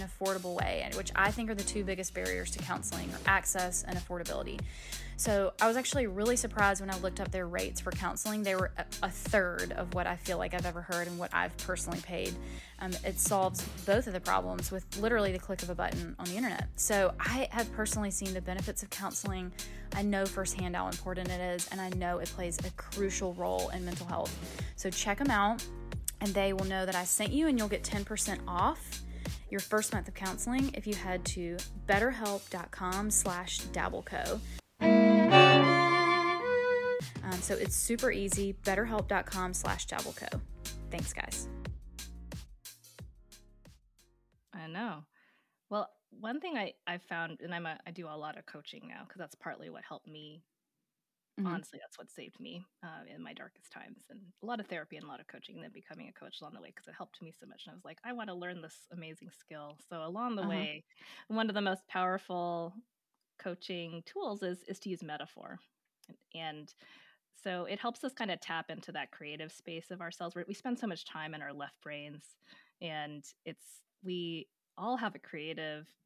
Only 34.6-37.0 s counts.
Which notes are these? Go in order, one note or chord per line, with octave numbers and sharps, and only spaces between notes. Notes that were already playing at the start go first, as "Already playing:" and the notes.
G#3 A#3 E4
C#3 C#4 F#4 D5 G5 E6
F4 C6 D6
B4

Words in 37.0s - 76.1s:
Um, so it's super easy, betterhelp.com slash dabbleco. Thanks, guys. I know. Well, one thing I, I found, and I'm a, I do a lot of coaching now because that's partly what helped me Mm-hmm. Honestly, that's what saved me uh, in my darkest times, and a lot of therapy and a lot of coaching, and then becoming a coach along the way because it helped me so much. And I was like, I want to learn this amazing skill. So along the uh-huh. way, one of the most powerful coaching tools is is to use metaphor, and so it helps us kind of tap into that creative space of ourselves. We spend so much time in our left brains, and it's we all have a creative